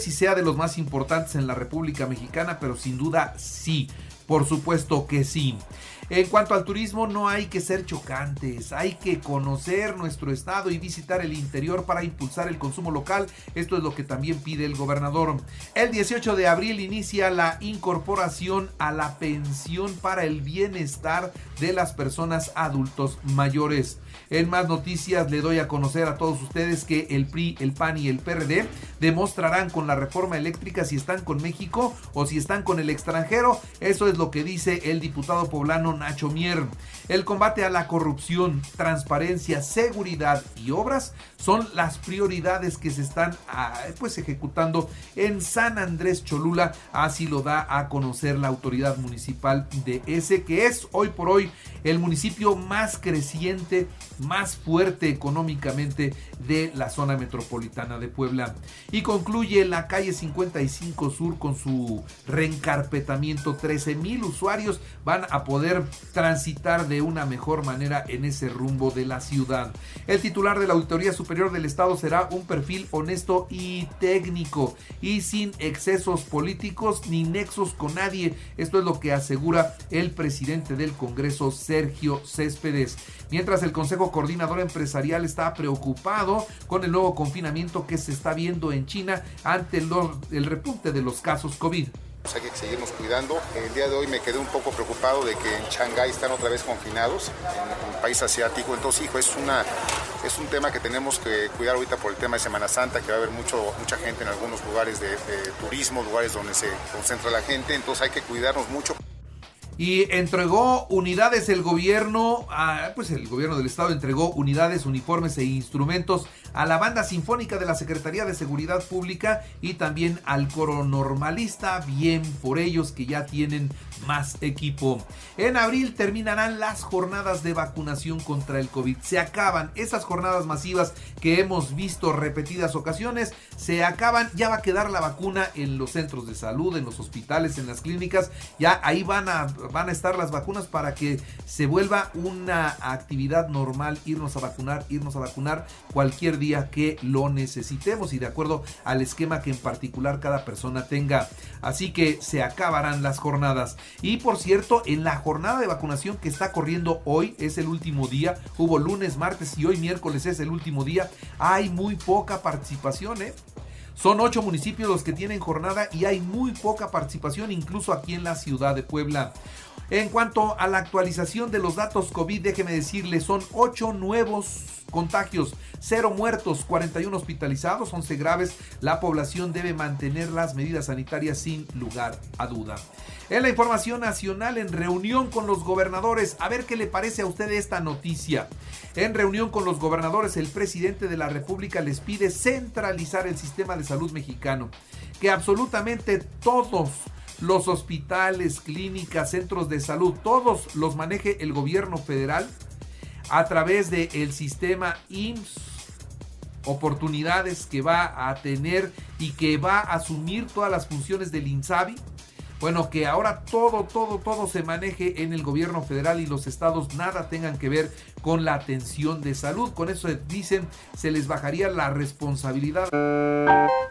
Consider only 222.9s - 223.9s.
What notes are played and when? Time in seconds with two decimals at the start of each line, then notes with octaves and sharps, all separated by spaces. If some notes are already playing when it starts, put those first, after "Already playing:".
222.93 D3
223.47 G5 A#5 G6
223.68 C5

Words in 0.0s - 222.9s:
si sea de los más importantes en la República Mexicana, pero sin duda sí. Por supuesto que sí. En cuanto al turismo, no hay que ser chocantes, hay que conocer nuestro estado y visitar el interior para impulsar el consumo local. Esto es lo que también pide el gobernador. El 18 de abril inicia la incorporación a la pensión para el bienestar de las personas adultos mayores. En más noticias le doy a conocer a todos ustedes que el PRI, el PAN y el PRD demostrarán con la reforma eléctrica si están con México o si están con el extranjero. Eso es lo que dice el diputado poblano Nacho Mier. El combate a la corrupción, transparencia, seguridad y obras son las prioridades que se están ah, pues ejecutando en San Andrés Cholula, así lo da a conocer la autoridad municipal de ese que es hoy por hoy el municipio más creciente, más fuerte económicamente de la zona metropolitana de Puebla. Y concluye la calle 55 Sur con su reencarpetamiento. 13 mil usuarios van a poder transitar de una mejor manera en ese rumbo de la ciudad. El titular de la Auditoría Superior del Estado será un perfil honesto y técnico y sin excesos políticos ni nexos con nadie. Esto es lo que asegura el presidente del Congreso, Sergio Céspedes. Mientras el Coordinador Empresarial está preocupado con el nuevo confinamiento que se está viendo en China ante el repunte de los casos COVID. Pues hay que seguirnos cuidando. El día de hoy me quedé un poco preocupado de que en Shanghái están otra vez confinados, en un país asiático. Entonces, hijo, es, una, es un tema que tenemos que cuidar ahorita por el tema de Semana Santa, que va a haber mucho, mucha gente en algunos lugares de turismo, lugares donde se concentra la gente. Entonces hay que cuidarnos mucho. Y entregó unidades. El gobierno, pues el gobierno del estado entregó unidades, uniformes e instrumentos a la banda sinfónica de la Secretaría de Seguridad Pública y también al coro normalista, bien por ellos que ya tienen más equipo. En abril terminarán las jornadas de vacunación contra el COVID. Se acaban esas jornadas masivas que hemos visto repetidas ocasiones, se acaban, ya va a quedar la vacuna en los centros de salud, en los hospitales, en las clínicas, ya ahí van a, van a estar las vacunas para que se vuelva una actividad normal irnos a vacunar, irnos a vacunar cualquier día que lo necesitemos y de acuerdo al esquema que en particular cada persona tenga. Así que se acabarán las jornadas. Y por cierto, en la jornada de vacunación que está corriendo hoy, es el último día, hubo lunes, martes y hoy miércoles es el último día, hay muy poca participación, ¿eh? Son ocho municipios los que tienen jornada y hay muy poca participación incluso aquí en la ciudad de Puebla. En cuanto a la actualización de los datos COVID, déjeme decirle, son ocho nuevos contagios, cero muertos, 41 hospitalizados, 11 graves. La población debe mantener las medidas sanitarias sin lugar a duda. En la información nacional, en reunión con los gobernadores, a ver qué le parece a usted esta noticia. En reunión con los gobernadores, el presidente de la República les pide centralizar el sistema de salud mexicano, que absolutamente todos los hospitales, clínicas, centros de salud, todos los maneje el gobierno federal a través del el sistema IMSS, oportunidades que va a tener y que va a asumir todas las funciones del INSABI bueno, que ahora todo, todo, todo se maneje en el gobierno federal y los estados nada tengan que ver con la atención de salud. Con eso dicen, se les bajaría la responsabilidad